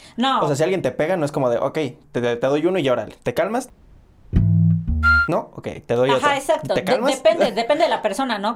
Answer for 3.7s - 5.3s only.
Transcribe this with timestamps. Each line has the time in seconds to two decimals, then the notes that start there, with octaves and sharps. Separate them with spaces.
4.33 G#2 E3
4.87 D#2
5.04 F6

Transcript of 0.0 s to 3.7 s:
No. O sea, si alguien te pega, no es como de, ok, te, doy uno y ahora, ¿te calmas?